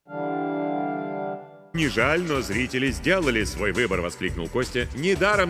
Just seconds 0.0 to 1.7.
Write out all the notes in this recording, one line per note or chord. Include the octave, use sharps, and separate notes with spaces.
D3 E3 G3 D4 F5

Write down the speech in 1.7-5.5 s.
ни жаль, но зрители сделали свой выбор!»— воскликнул Костя. «Недаром